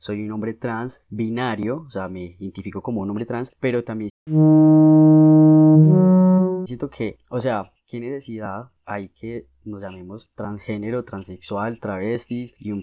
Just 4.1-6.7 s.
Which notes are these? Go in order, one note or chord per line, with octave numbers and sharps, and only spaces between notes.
D#3
F#3